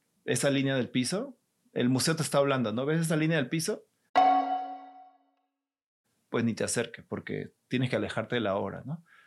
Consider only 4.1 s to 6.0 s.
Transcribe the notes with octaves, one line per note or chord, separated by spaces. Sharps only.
C#4 F#5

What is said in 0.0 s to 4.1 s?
esa línea del piso? El museo te está hablando, ¿no? ¿Ves esa línea del piso?